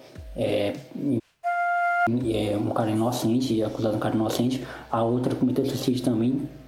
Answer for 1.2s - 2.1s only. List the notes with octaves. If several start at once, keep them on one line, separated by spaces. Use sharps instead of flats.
F5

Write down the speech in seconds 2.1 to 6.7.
é, um cara inocente, acusado de um cara inocente. A outra cometeu suicídio também.